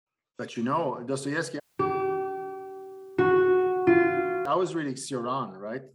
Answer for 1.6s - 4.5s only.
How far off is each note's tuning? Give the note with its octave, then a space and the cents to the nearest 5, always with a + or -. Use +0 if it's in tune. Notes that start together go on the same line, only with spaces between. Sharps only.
G4 -35
F#4 -5
F4 -15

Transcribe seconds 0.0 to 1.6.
But you know, Dostoevsky.